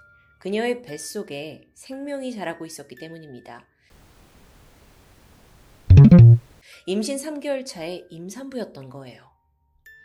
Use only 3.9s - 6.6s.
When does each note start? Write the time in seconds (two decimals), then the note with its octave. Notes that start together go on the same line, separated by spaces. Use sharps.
5.90 F#2
5.97 C#3
6.04 A3
6.11 F3
6.18 A#2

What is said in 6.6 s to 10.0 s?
임신 3개월 차에 임산부였던 거예요.